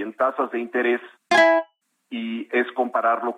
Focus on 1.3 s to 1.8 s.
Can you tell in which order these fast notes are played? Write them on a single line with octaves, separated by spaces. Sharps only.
F4 G#5 E4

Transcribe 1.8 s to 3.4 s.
y es compararlo